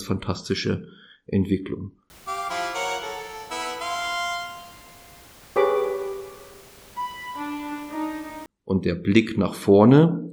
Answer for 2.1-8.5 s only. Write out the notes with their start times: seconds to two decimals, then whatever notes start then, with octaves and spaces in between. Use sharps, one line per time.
2.27 G4 F5 D6
2.50 F3 E4 F4
2.74 A#4 C#5 F#5
3.03 A4
3.51 B3 E4 E6
3.81 F5 C6
5.56 G4 G#4 B4 C#5 B5 D6
6.97 B5
7.38 D4
7.90 D#4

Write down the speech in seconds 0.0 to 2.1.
fantastische Entwicklung.